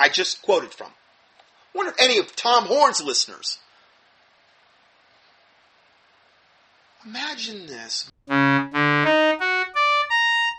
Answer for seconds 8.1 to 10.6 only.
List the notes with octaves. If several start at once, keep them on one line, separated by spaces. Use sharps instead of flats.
C#3
D3
D#4
F#4
D5
A#5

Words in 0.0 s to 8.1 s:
I just quoted from. I wonder if any of Tom Horn's listeners. Imagine this,